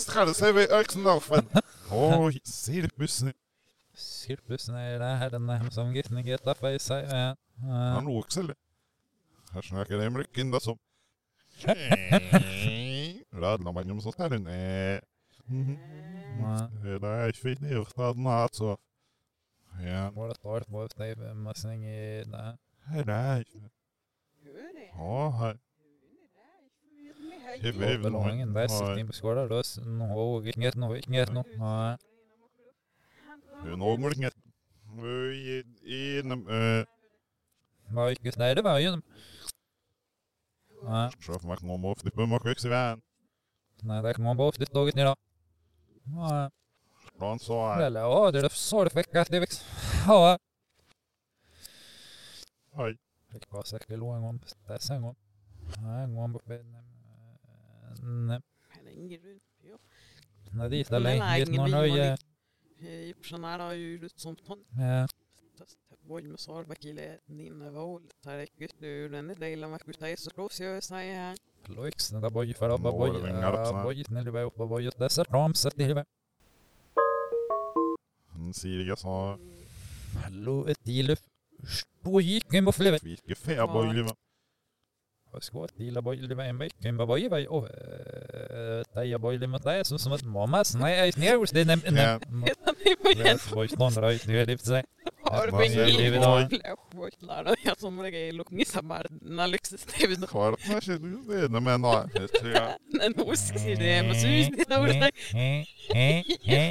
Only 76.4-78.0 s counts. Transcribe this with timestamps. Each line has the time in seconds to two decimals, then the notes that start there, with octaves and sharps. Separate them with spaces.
76.97 A#4 C#5 D5 C6 D#6 G#6
77.32 A#4
77.50 G#4 E5 C#6
77.76 E4 A#4 C6